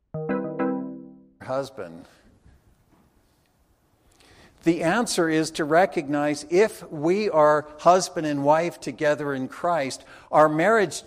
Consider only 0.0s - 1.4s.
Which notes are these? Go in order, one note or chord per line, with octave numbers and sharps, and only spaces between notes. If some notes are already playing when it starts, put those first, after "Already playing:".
D#3
G3 C4 E4 B4
D#3
G3 C4 E4 B4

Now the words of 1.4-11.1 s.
husband. The answer is to recognize if we are husband and wife together in Christ, our marriage